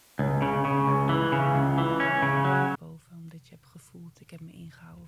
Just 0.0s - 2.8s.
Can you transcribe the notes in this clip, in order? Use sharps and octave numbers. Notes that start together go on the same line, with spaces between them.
C#2
C#3
C#3
C#2
E3
C#3
C#2
E3
C#4
C#3
F#3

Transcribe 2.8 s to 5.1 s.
boven, omdat je hebt gevoeld, ik heb me ingehouden